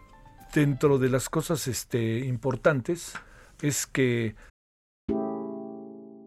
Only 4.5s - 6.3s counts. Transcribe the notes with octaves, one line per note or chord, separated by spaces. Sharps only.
A3 C#4 E4 G4 G#4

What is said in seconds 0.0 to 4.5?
dentro de las cosas este, importantes es que,